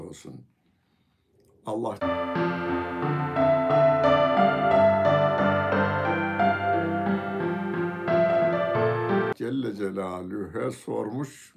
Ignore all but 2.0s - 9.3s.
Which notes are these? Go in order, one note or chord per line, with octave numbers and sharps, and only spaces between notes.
F2 D5
F3
F2
D3
F2 E5
D3 E5
F2 D5
G3 F5
G2 E5
D3 D5
G2 D5
G2 C5
E3 G5
G3 F5
E3
G3
F3
F3
F3 E5
E5
F3
D5
A#2 A4
G3 G4